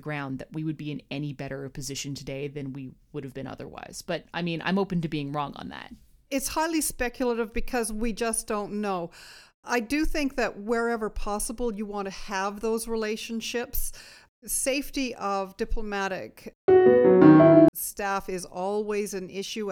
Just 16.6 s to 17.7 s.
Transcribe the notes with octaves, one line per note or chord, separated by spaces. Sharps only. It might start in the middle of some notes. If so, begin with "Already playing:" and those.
F#4
B3
F#3
D#3
E4